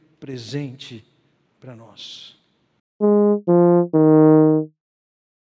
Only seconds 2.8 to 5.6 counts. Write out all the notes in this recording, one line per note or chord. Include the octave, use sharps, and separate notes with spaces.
G#3
F3
D#3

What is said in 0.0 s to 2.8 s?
presente para nós.